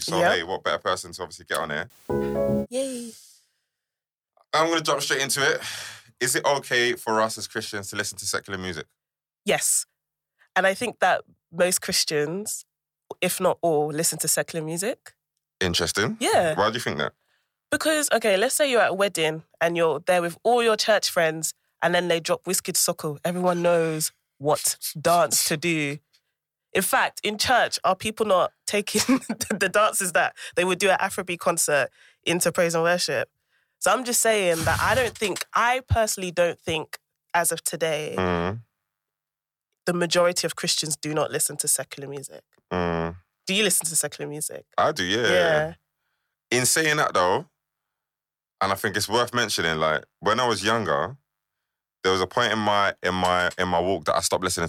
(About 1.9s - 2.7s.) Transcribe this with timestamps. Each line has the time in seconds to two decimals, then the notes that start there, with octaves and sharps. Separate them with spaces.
2.09 C#2 G#4 B4
2.35 C#5 E5
2.48 C#3 G#3